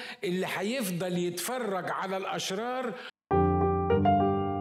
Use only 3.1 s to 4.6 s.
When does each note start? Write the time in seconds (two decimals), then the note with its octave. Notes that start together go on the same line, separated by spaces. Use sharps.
3.31 F2 D3 G4
3.61 G4
3.90 G2 D3 A#4
4.05 F5
4.20 G4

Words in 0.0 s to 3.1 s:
اللي هيفضل يتفرج على الأشرار